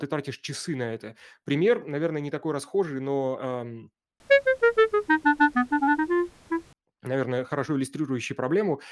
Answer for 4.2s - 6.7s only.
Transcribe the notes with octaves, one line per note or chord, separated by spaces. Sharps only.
C#5
C5
A#4
A4
G#4
D#4
D4
D4
B3
D4
C#4
D4
D#4
F4
E4